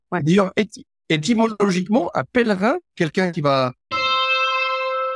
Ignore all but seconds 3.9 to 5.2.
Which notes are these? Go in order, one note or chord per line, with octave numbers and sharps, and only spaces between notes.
C5 E6